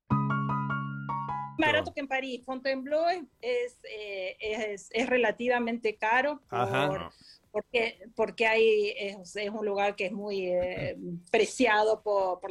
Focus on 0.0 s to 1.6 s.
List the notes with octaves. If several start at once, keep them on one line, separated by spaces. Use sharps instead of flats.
C#3 G#3 C#4 B5 D#6
C#6 F6
B5 D#6
C#6 F6
A#5 C#6
G#5 B5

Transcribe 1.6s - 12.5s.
barato que en París. Fontainebleau es, es, eh, es- es relativamente caro por- Ajá. Porque, porque hay, es, es un lugar que es muy eh, preciado por, por